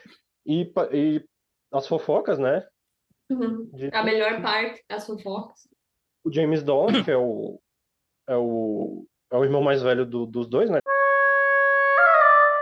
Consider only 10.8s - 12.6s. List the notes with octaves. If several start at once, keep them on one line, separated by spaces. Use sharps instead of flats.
C#5
F5
E5
D#5
D5